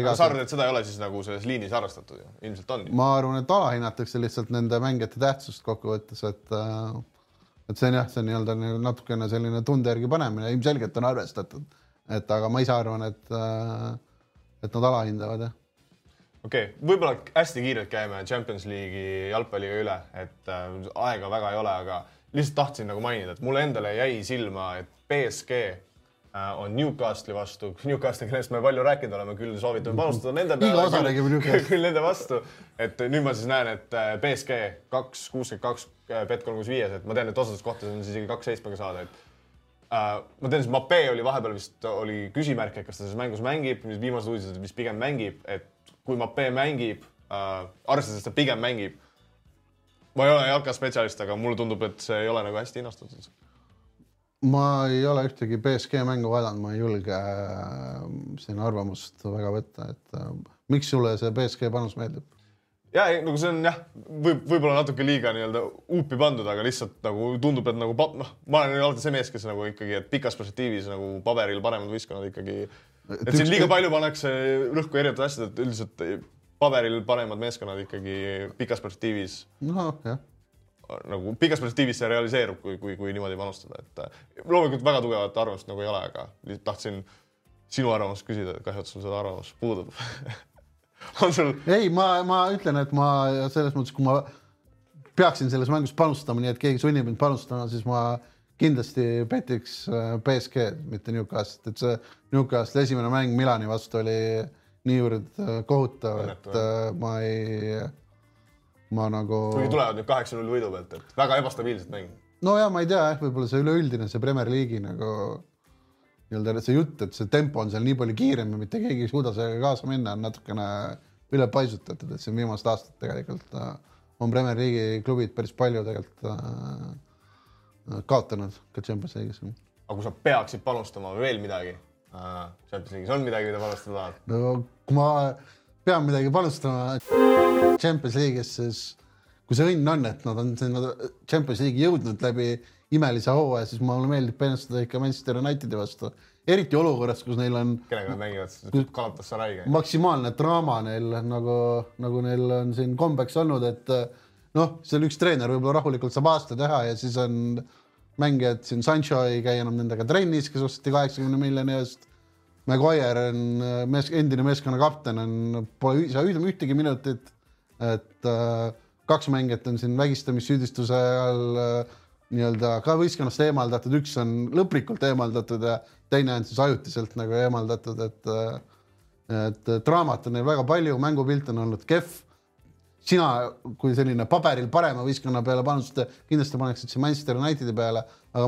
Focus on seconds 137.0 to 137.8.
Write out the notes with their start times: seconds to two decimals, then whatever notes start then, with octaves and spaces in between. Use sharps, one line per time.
137.11 C4 G#4 A#4 C5
137.37 F4
137.62 F4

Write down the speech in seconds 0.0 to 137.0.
vigased arvad, et seda ei ole siis nagu selles liinis arvestatud ju? ilmselt on ma arvan, et alahinnatakse lihtsalt nende mängijate tähtsust kokkuvõttes, et äh, et see on jah, see on nii-öelda nagu natukene selline tunde järgi panemine, ilmselgelt on arvestatud, et aga ma ise arvan, et äh, et nad alahindavad jah. okei okay., võib-olla hästi kiirelt käime Champions League'i jalgpalliga üle, et äh, aega väga ei ole, aga lihtsalt tahtsin nagu mainida, et mulle endale jäi silma, et BSG äh, on Newcastle'i vastu, Newcastle'i, kellest me palju rääkinud oleme, küll soovitame panustada nende Iga osa räägime Newcastle'ist. küll nende vastu, et nüüd ma siis näen, et äh, BSG kaks kuuskümmend kaks, Bet kolm kuus viies, et ma tean, et osades kohtades on siis isegi kaks seitsmega saada, et Uh, ma tean, et Mape oli vahepeal vist oli küsimärk, et kas ta selles mängus mängib, viimased uudised vist pigem mängib, et kui Mape mängib uh,, arvestades, et ta pigem mängib. ma ei ole jalkaspetsialist, aga mulle tundub, et see ei ole nagu hästi hinnastatud. Ma ei ole ühtegi BSG mängu vaadanud, ma ei julge äh, siin arvamust väga võtta, et äh, miks sulle see BSG panus meeldib? ja ei, nagu see on jah, võib võib-olla natuke liiga nii-öelda uupi pandud, aga lihtsalt nagu tundub, et nagu noh, ma olen alati see mees, kes nagu ikkagi, et pikas perspektiivis nagu paberil paremad võistkonnad ikkagi. et siin liiga palju pannakse rõhku erinevatel asjadel, et üldiselt paberil paremad meeskonnad ikkagi pikas perspektiivis noh, jah, nagu pikas perspektiivis see realiseerub, kui, kui, kui niimoodi panustada, et äh, loomulikult väga tugevat arvamust nagu ei ole, aga tahtsin sinu arvamust küsida, et kahju, et sul seda arvamust puudub on sul, ei, ma, ma ütlen, et ma selles mõttes, kui ma peaksin selles mängus panustama, nii et keegi sunnib mind panustama, siis ma kindlasti petiks äh, BSG-d, mitte Newcastle'it, et see Newcastle'i esimene mäng Milani vastu oli niivõrd äh, kohutav, et äh, ma ei, ma nagu. kuigi tulevad nüüd kaheksa-null võidu pealt, et väga ebastabiilset mängu. no ja ma ei tea jah, võib-olla see üleüldine see Premier League'i nagu nii-öelda see jutt, et see tempo on seal nii palju kiirem ja mitte keegi ei suuda sellega kaasa minna, on natukene ülepaisutatud, et siin viimased aastad tegelikult äh, on Premier League'i klubid päris palju tegelikult äh, kaotanud ka Champions League'is. aga kui sa peaksid panustama veel midagi äh,, Champions League'is on midagi, mida panustada tahad? no kui ma pean midagi panustama